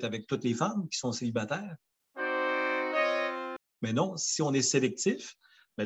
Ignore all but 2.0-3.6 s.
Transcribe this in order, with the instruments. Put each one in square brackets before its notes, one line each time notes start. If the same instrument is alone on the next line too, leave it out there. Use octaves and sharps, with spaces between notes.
[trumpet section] C4 D#4 F#4 C5 D5
C4 F4 C#5 D#5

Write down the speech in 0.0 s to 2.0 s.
avec toutes les femmes qui sont célibataires,